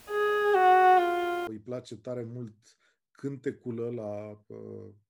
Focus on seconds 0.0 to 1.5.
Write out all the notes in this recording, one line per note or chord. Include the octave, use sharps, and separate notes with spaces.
G#4
F#4
F4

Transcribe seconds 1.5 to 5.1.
îi place tare mult cântecul ăla uh,